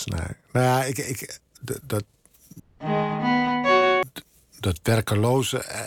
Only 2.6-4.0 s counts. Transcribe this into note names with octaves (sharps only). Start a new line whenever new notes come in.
D#3 G#3
B3
F#4 C#5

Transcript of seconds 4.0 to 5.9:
dat werkeloze